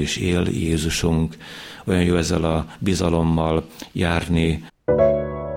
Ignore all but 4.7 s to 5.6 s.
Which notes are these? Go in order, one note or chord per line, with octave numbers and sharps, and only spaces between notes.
D2 B4 D5
C#5 E5